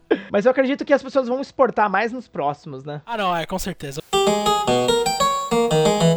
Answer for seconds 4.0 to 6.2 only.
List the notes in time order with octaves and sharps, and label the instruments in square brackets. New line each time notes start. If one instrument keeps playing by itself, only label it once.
[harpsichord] G4
G#3
G#4
B2
A#4
G5
C#5
A#3
D#3
G#3
E3